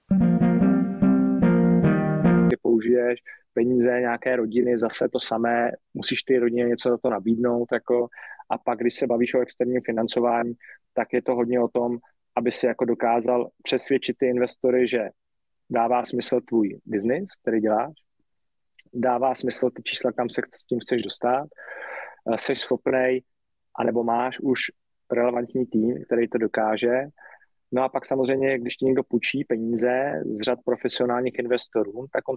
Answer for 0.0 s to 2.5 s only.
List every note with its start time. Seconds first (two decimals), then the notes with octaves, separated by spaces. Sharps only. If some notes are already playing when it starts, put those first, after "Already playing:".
0.11 G3
0.20 F3 A#3
0.41 F3 A#3
0.61 G3 C4
1.02 G3 C4
1.42 F3 A#3
1.83 D#3 G3
2.24 F3 A#3